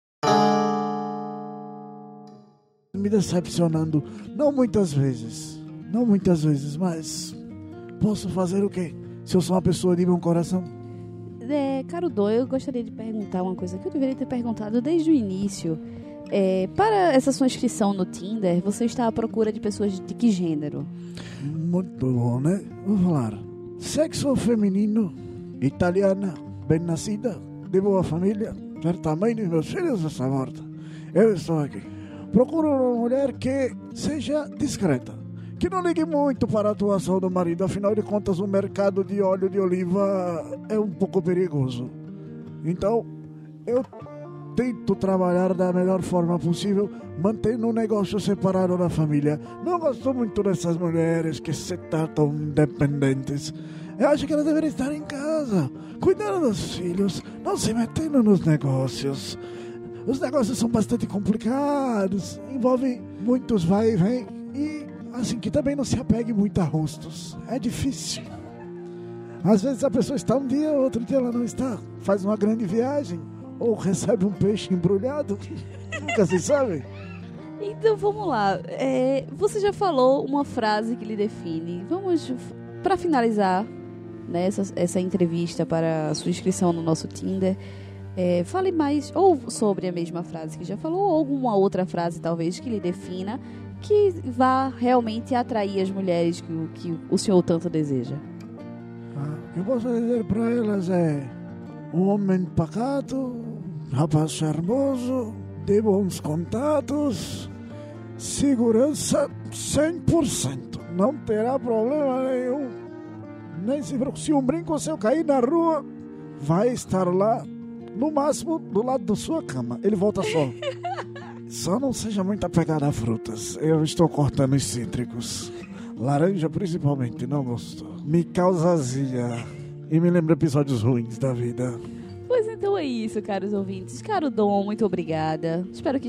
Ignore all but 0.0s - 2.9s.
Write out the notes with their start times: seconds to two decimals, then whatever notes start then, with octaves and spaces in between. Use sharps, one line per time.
0.23 D3 G#3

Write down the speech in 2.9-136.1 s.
me decepcionando. Não muitas vezes. Não muitas vezes, mas. Posso fazer o quê? Se eu sou uma pessoa de bom coração? É, caro Dom, eu gostaria de perguntar uma coisa que eu deveria ter perguntado desde o início. É, para essa sua inscrição no Tinder, você está à procura de pessoas de que gênero? Muito bom, né? Vou falar. Sexo feminino, italiana, bem nascida, de boa família, certamente meus filhos essa morta. Eu estou aqui. Procuro uma mulher que seja discreta, que não ligue muito para a atuação do marido, afinal de contas o mercado de óleo de oliva é um pouco perigoso. Então, eu tento trabalhar da melhor forma possível, mantendo o negócio separado da família. Não gosto muito dessas mulheres que se tratam independentes. Eu acho que elas deveriam estar em casa, cuidando dos filhos, não se metendo nos negócios. Os negócios são bastante complicados, envolvem muitos vai e vem e assim que também não se apegue muito a rostos. É difícil. Às vezes a pessoa está um dia, outro dia ela não está. Faz uma grande viagem ou recebe um peixe embrulhado. Nunca se sabe. Então vamos lá. É, você já falou uma frase que lhe define. Vamos, para finalizar né, essa, essa entrevista para a sua inscrição no nosso Tinder. é, fale mais ou sobre a mesma frase que já falou, ou alguma outra frase talvez que lhe defina, que vá realmente atrair as mulheres que, o- que o senhor tanto deseja. Que eu posso dizer para elas é um homem pacato, rapaz charmoso, de bons contatos, segurança 100%. Não terá problema nenhum. Nem se preocupe. Se um brinco seu cair na rua, vai estar lá, no máximo, do lado da sua cama. Ele volta só. Só não seja muito apegado a frutas. Eu estou cortando os cítricos. Laranja, principalmente, não gosto. Me causa azia. E me lembra episódios ruins da vida. Pois então é isso, caros ouvintes. Caro Dom, muito obrigada. Espero que